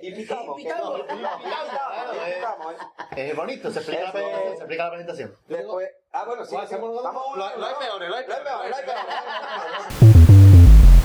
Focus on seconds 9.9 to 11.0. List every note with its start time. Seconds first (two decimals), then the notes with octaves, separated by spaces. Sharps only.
10.02 A2
10.15 E2
10.29 G2
10.53 F2
10.67 G#1
10.83 F1